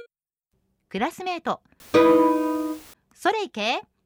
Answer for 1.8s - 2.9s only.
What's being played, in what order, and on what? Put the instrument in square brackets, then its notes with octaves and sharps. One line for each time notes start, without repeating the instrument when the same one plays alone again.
[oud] D#4 E4 B4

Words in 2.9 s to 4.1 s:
それいけ？